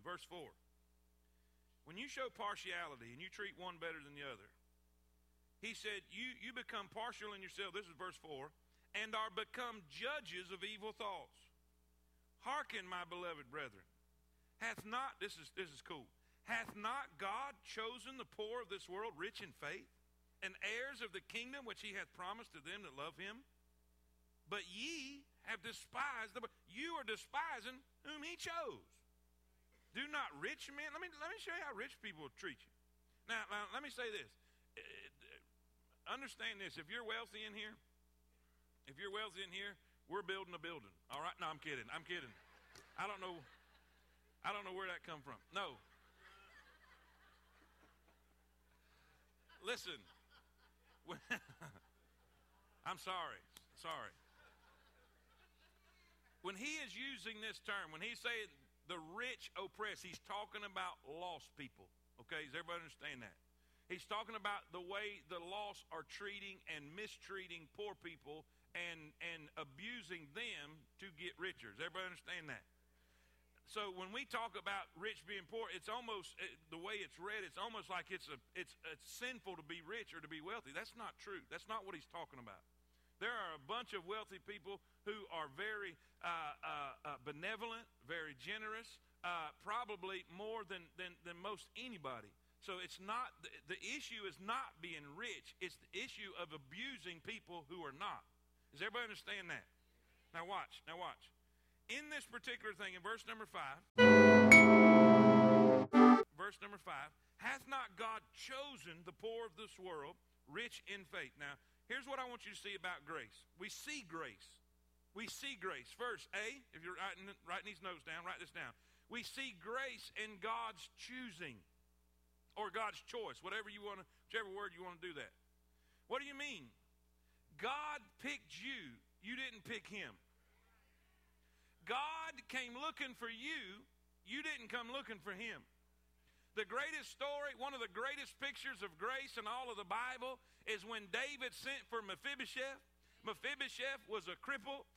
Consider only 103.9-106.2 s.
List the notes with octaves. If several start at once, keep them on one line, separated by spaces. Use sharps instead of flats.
G#2 C3 A3 B4
E4 C#7
B3 D4 G4 A4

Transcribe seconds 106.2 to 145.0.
verse number five, hath not God chosen the poor of this world, rich in faith? Now, here's what I want you to see about grace. We see grace. We see grace. First, A, if you're writing, writing these notes down, write this down. We see grace in God's choosing or God's choice, whatever you want to, whichever word you want to do that. What do you mean? God picked you, you didn't pick him. God came looking for you you didn't come looking for him. The greatest story, one of the greatest pictures of grace in all of the Bible is when David sent for Mephibosheth. Mephibosheth was a cripple.